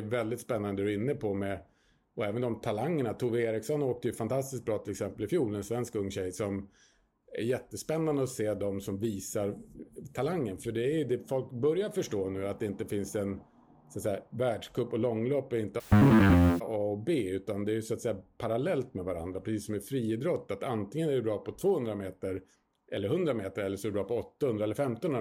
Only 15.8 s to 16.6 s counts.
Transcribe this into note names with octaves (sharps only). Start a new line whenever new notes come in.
G#2
C#3
A2
G2
F2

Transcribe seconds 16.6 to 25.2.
A och B utan det är så att säga parallellt med varandra. Precis som i friidrott att antingen är du bra på 200 meter eller 100 meter eller så är du bra på 800 eller 1500